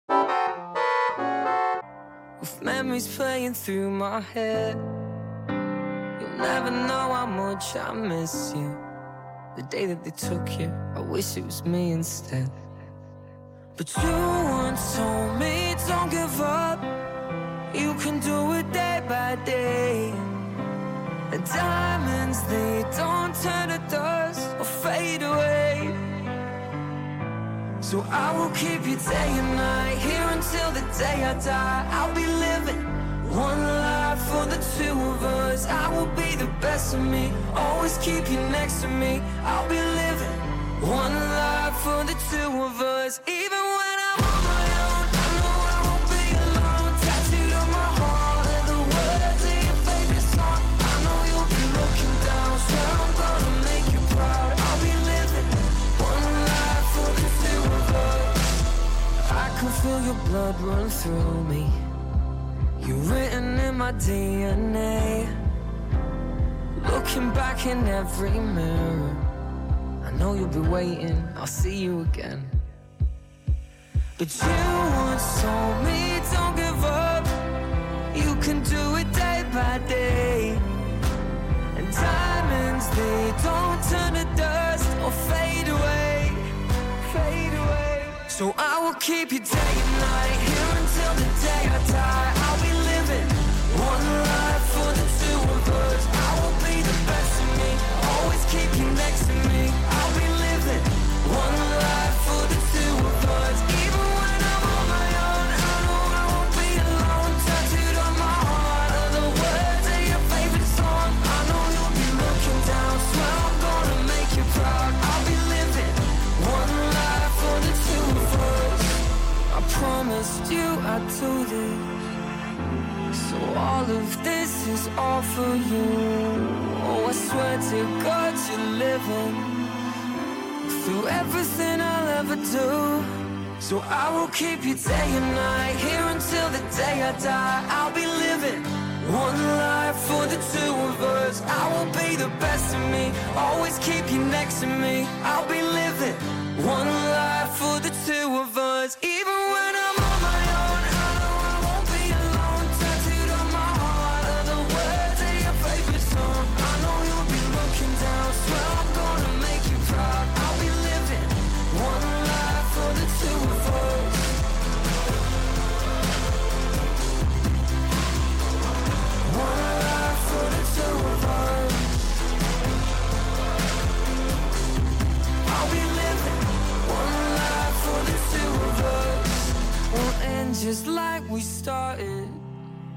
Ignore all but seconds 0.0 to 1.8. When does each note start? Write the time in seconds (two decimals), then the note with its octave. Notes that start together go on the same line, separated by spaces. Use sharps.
0.10 C#4 E4 G4 A4 D5 G5
0.28 F#4 A4 C5 G5 A#5 D#6
0.55 F3
0.75 A#4 B4 C#5 D#5 A5 B5
1.18 A#2 C#4 F#4 G#4
1.45 F#4 A4 C5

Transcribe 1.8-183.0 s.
with memories playing through my head. Never know how much I miss you. The day that they took you, I wish it was me instead. But you once told me don't give up. You can do it day by day. And diamonds, they don't turn to dust or fade away. So I will keep you day and night, here until the day I die. I'll be living one life for the two of us. I will be the best of me, always keep you next to me. I'll be living one life for the two of us, even when I'm on my own. I know I won't be alone. Tattooed on my heart are the words of your favorite song. I know you'll be looking down, swear I'm gonna make you proud. I'll be living one life for the two of us. I can feel your blood run through me. You're written in my DNA. Looking back in every mirror. I know you'll be waiting, I'll see you again. But you once told me don't give up. You can do it day by day. And diamonds, they don't turn to dust or fade away, fade away. So I will keep you day and night here until the day I die. I'll be living one life for the two of us. I will be the best of me, always keep you next to me. I'll be living one life for the two of us. Promised you I'd do this. So all of this is all for you. Oh, I swear to God you're living through everything I'll ever do. So I will keep you day and night here until the day I die. I'll be living one life for the two of us. I will be the best of me, always keep you next to me. I'll be living one life for the two of us, even when I'm just like we started.